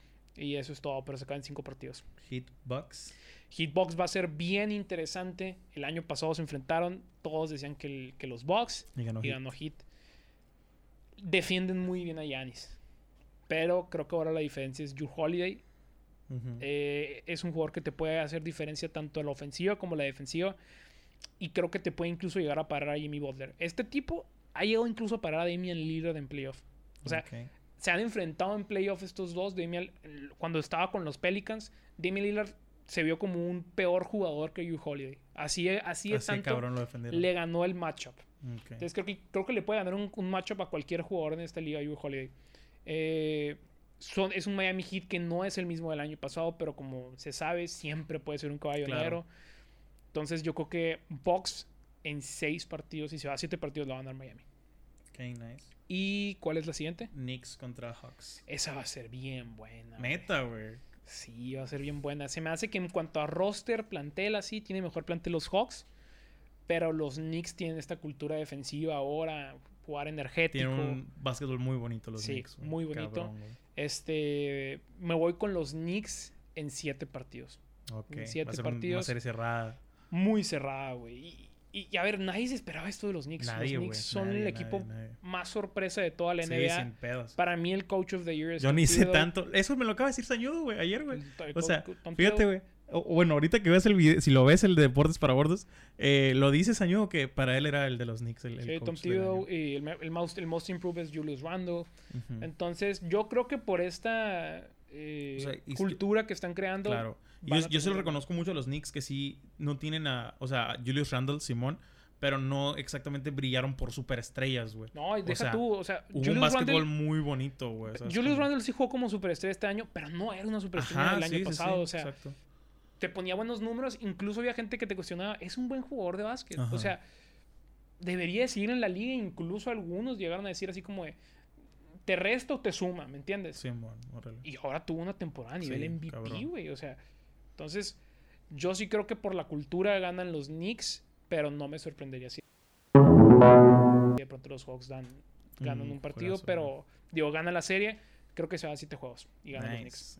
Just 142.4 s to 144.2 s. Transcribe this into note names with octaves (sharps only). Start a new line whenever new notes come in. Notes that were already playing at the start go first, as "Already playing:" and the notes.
C#3
E2
A2
B2
B2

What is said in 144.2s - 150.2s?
de pronto los Hawks dan, ganan Mm, un partido, pero, digo, gana la serie. Creo que se va a siete juegos y ganan los Knicks.